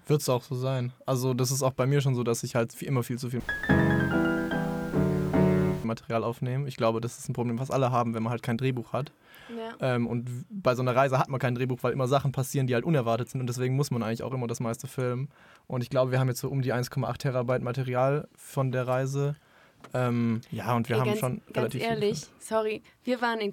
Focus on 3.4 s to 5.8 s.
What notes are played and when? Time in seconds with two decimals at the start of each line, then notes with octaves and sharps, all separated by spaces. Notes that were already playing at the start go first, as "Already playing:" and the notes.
3.49 G#6
3.63 A6
3.69 F#2 C#3 E3 G#3 G#6
3.79 A6
3.90 G#6
4.00 G6
4.10 E3 G3 B3 E4 F6
4.25 F6
4.38 G6
4.51 E3 G3 B3 E4 G6
4.92 F#2 D3 F#3
5.33 F#2 D3 F#3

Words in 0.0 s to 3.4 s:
Wird es auch so sein. Also das ist auch bei mir schon so, dass ich halt immer viel zu viel